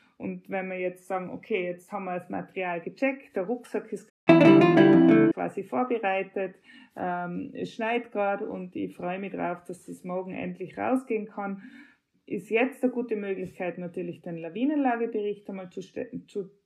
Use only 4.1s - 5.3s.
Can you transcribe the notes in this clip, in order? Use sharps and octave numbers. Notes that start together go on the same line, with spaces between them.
E2 E4
D4
D3 G3 E4
E2 F4
D3 G3 E4
F2
D3 A3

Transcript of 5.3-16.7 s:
quasi vorbereitet, ähm, es schneit gerade und ich freue mich drauf, dass es morgen endlich rausgehen kann, ist jetzt eine gute Möglichkeit, natürlich den Lawinenlagebericht einmal zu, zu